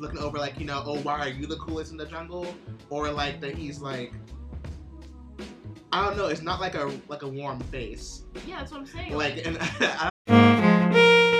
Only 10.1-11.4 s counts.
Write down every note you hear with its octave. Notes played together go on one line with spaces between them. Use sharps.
G#2 A#3
F3 G#3
A#4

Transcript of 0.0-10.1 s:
looking over, like you know, oh, why are you the coolest in the jungle, or like that he's like. I don't know. It's not like a like a warm face. Yeah, that's what I'm saying. Like, and I